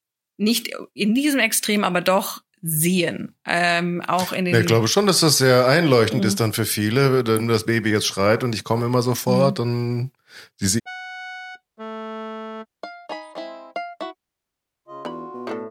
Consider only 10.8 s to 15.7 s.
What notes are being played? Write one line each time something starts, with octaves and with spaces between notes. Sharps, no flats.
F#5
A3
F5
D#4 G#5 B5
G#3 C4 E4
F5
E4 F#4
C#3 F4 D#5
E2 D3 F4 F#4 B5
B2
A2 A3 D4 A4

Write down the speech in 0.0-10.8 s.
nicht in diesem Extrem, aber doch sehen. Ähm, auch in den. ich glaube schon, dass das sehr einleuchtend mhm. ist dann für viele, wenn das Baby jetzt schreit und ich komme immer sofort, mhm. dann diese